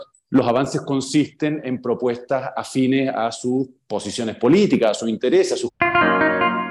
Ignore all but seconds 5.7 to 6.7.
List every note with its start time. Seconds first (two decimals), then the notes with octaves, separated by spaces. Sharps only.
5.82 F4
5.95 F4
6.01 F#3 A#3 C#4 D#4
6.21 D#4
6.41 F4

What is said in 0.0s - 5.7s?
los avances consisten en propuestas afines a sus posiciones políticas, a sus intereses, a sus